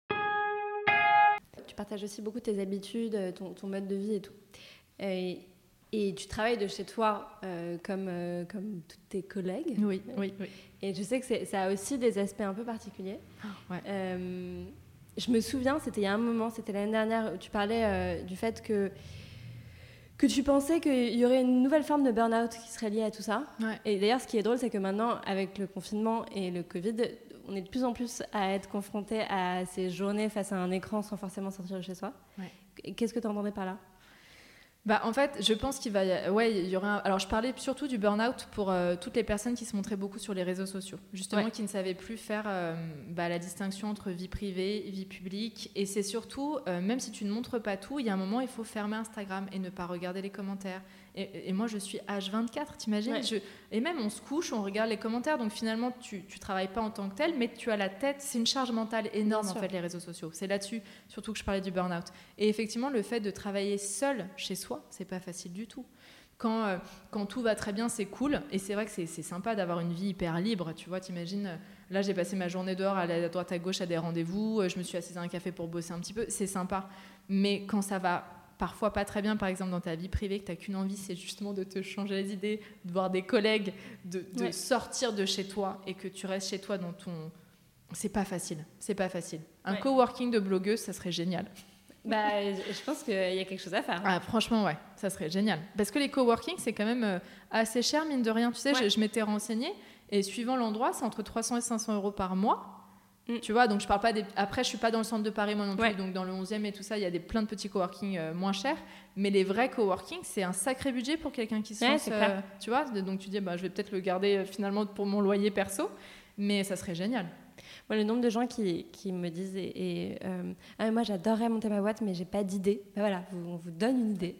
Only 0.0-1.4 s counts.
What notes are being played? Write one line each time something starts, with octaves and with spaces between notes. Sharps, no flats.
G#4
G#4 F5 G#5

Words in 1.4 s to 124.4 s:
Tu partages aussi beaucoup tes habitudes, euh, ton, ton mode de vie et tout. Et, et tu travailles de chez toi euh, comme, euh, comme tous tes collègues. Oui, oui, oui. Et je sais que ça a aussi des aspects un peu particuliers. Ouais. Euh, je me souviens, c'était il y a un moment, c'était l'année dernière, où tu parlais euh, du fait que, que tu pensais qu'il y aurait une nouvelle forme de burn-out qui serait liée à tout ça. Ouais. Et d'ailleurs, ce qui est drôle, c'est que maintenant, avec le confinement et le Covid, on est de plus en plus à être confronté à ces journées face à un écran sans forcément sortir de chez soi. Ouais. Qu'est-ce que tu entendais par là? Bah, en fait, je pense qu'il va. y- Ouais, il y aurait. un- Alors, je parlais surtout du burn-out pour euh, toutes les personnes qui se montraient beaucoup sur les réseaux sociaux. Justement, Ouais. qui ne savaient plus faire euh, bah, la distinction entre vie privée, vie publique. Et c'est surtout, euh, même si tu ne montres pas tout, il y a un moment, il faut fermer Instagram et ne pas regarder les commentaires. Et, et moi, je suis H24, t'imagines? Ouais. Je- Et même, on se couche, on regarde les commentaires. Donc, finalement, tu, tu travailles pas en tant que tel, mais tu as la tête. C'est une charge mentale énorme, en fait, les réseaux sociaux. C'est là-dessus, surtout que je parlais du burn-out. Et effectivement, le fait de travailler seul chez soi, c'est pas facile du tout. Quand, euh, quand tout va très bien, c'est cool. Et c'est vrai que c'est sympa d'avoir une vie hyper libre. Tu vois, t'imagines, euh, là, j'ai passé ma journée dehors, à, la- à droite à gauche à des rendez-vous. euh, Je me suis assise à un café pour bosser un petit peu. C'est sympa. Mais quand ça va parfois pas très bien, par exemple, dans ta vie privée, que t'as qu'une envie, c'est justement de te changer les idées, de voir des collègues, de, de Ouais. sortir de chez toi et que tu restes chez toi dans ton. C'est pas facile. C'est pas facile. Un Ouais. coworking de blogueuse, ça serait génial. Bah, Je pense qu'il y a quelque chose à faire. Ah, franchement, ouais, ça serait génial. Parce que les coworking, c'est quand même euh, assez cher, mine de rien. Tu sais, Ouais. je, je m'étais renseignée, et suivant l'endroit, c'est entre 300 et 500 euros par mois. Mm. Tu vois, donc je parle pas des. Après, je suis pas dans le centre de Paris, moi non plus, Ouais. donc dans le 11e et tout ça, il y a des, plein de petits coworking euh, moins chers. Mais les vrais coworking, c'est un sacré budget pour quelqu'un qui se Ouais, lance, clair. tu vois, donc tu dis, bah, je vais peut-être le garder euh, finalement pour mon loyer perso, mais ça serait génial. Moi, le nombre de gens qui, qui me disent et, et, euh, ah, moi j'adorerais monter ma boîte mais j'ai pas d'idée. Bah voilà, vous- on vous donne une idée.